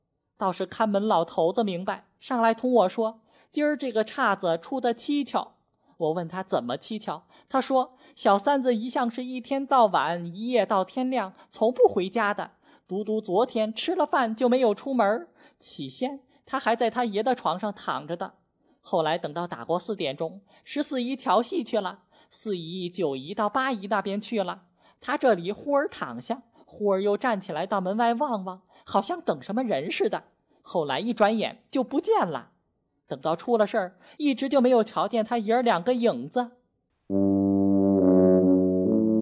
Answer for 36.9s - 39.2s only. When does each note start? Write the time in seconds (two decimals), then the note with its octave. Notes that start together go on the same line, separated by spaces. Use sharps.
37.10 G2
37.99 F#2
38.42 F#2
38.86 A2